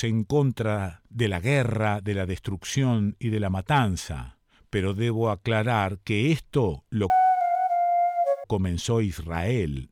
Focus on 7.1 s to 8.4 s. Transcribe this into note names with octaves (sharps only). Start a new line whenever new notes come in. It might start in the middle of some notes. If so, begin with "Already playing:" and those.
Already playing: F#5
F5
F#5
F5
C#5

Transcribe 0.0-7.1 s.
en contra de la guerra, de la destrucción y de la matanza pero debo aclarar que esto lo